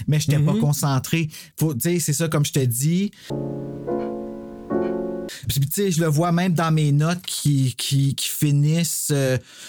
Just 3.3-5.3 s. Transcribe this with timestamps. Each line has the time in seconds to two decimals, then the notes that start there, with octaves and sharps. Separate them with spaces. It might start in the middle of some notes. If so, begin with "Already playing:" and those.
Already playing: C#3 F3 A3 D4 G#4
3.87 A3 C#4 F4 B4
4.70 F3 A3 C#4 F#4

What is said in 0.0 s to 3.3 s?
Mais je n'étais pas concentré. Faut, sais, c'est ça, comme je te dis.